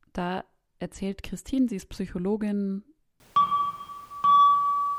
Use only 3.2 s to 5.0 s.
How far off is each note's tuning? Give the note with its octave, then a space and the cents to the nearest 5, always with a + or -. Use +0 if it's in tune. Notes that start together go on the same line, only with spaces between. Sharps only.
D6 -35
D6 -45